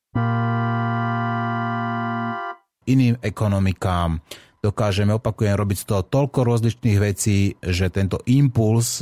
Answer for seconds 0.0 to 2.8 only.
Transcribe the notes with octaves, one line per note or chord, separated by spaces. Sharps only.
A#2 F4 G4 B5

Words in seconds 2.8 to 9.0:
iným ekonomikám. Dokážeme, opakujem, robiť z toho toľko rozličných vecí, že tento impuls